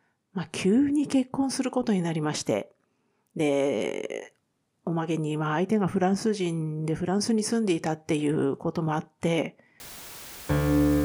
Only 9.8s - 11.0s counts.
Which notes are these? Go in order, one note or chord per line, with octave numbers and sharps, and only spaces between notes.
D2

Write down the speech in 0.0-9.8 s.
まあ、急に結婚することになりまして、で、おまけに、まあ相手がフランス人でフランスに住んでいたっていうこともあって、